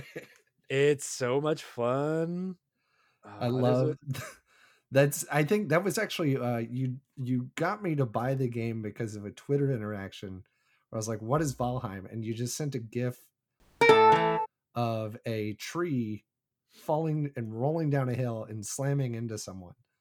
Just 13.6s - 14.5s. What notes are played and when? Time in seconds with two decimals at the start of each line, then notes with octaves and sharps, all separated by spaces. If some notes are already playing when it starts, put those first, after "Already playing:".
13.81 A#4
13.89 A2 A4
14.12 E3 A3